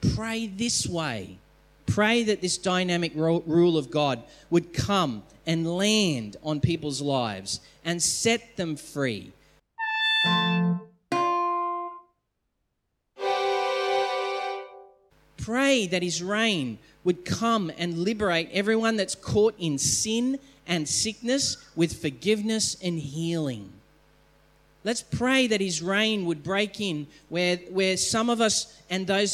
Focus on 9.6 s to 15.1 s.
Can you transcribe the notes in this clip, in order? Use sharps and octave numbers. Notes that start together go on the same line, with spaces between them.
A5
F3 A3
F4
G4 B4 C5 D5 F#5 G5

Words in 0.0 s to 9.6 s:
pray this way. Pray that this dynamic rule of God would come and land on people's lives and set them free